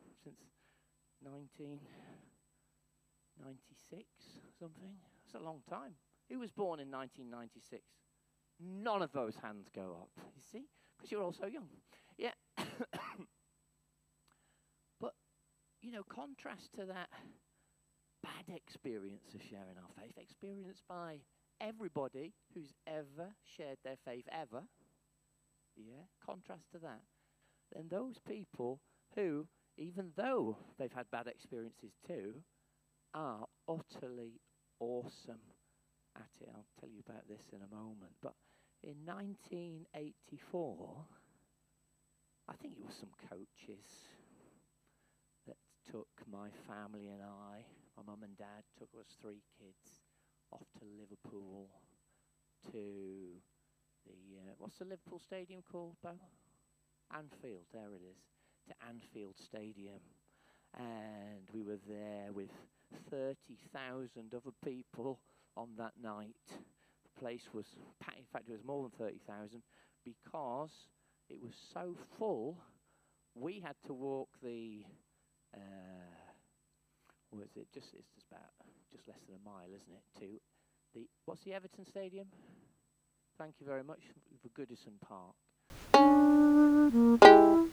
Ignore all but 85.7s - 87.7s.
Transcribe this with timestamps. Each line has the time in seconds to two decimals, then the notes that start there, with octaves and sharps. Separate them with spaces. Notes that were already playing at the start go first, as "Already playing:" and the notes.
85.94 C#4 D4
86.92 A#3
87.22 G#3 E4 G4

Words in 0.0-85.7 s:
since 1996, something. That's a long time. Who was born in 1996? None of those hands go up. You see, because you're all so young. Yeah. but you know, contrast to that bad experience of sharing our faith, experienced by everybody who's ever shared their faith ever, yeah, contrast to that, then those people who, even though they've had bad experiences too, are utterly awesome at it. I'll tell you about this in a moment. But in 1984, I think it was some coaches that took my family and I, my mum and dad took us three kids off to Liverpool to the uh, what's the Liverpool stadium called, Bo? Anfield. There it is. To Anfield Stadium, and we were there with thirty thousand other people on that night. The place was packed. In fact, it was more than thirty thousand because it was so full. We had to walk the. Uh, was it just it's just about just less than a mile, isn't it? To the what's the Everton Stadium? Thank you very much for Goodison Park.